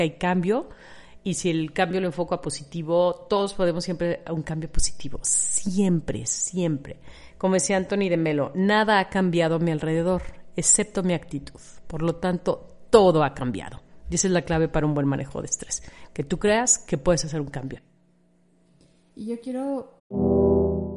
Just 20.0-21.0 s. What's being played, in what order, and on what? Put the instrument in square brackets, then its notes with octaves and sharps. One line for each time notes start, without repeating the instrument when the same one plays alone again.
[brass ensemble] E2 B2 G3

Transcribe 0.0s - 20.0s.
hay cambio. Y si el cambio lo enfoco a positivo, todos podemos siempre a un cambio positivo. Siempre, siempre. Como decía Anthony de Melo, nada ha cambiado a mi alrededor, excepto mi actitud. Por lo tanto, todo ha cambiado. Y esa es la clave para un buen manejo de estrés. Que tú creas que puedes hacer un cambio. Y yo quiero,